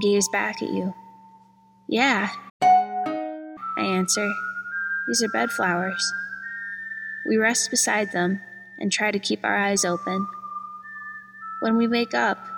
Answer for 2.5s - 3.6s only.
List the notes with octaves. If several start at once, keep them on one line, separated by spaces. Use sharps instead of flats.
G#3 F#5
D#4